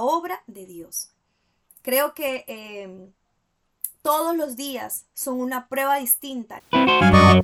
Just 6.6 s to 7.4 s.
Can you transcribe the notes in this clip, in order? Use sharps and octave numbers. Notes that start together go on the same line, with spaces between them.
C4 E4 B4
F#4 C5
G2 F#3 F5 G#5
F#2 D5 D#5 C#6
F#3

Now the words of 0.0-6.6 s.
obra de Dios. Creo que em, Todos los días son una prueba distinta